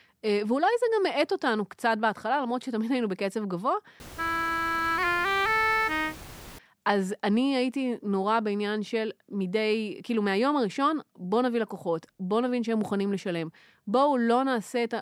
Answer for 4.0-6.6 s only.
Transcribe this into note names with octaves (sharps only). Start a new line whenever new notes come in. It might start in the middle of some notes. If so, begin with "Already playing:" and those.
E4
F#4
F4
G4
A4
D#4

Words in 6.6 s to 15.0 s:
אז אני הייתי נורא בעניין של מדי, כאילו מהיום הראשון, בוא נביא לקוחות, בוא נבין שהם מוכנים לשלם. בואו לא נעשה את ה...